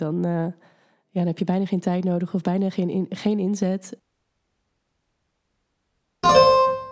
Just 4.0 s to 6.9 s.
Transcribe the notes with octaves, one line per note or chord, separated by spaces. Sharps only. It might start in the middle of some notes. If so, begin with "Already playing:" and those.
F4
D5
C5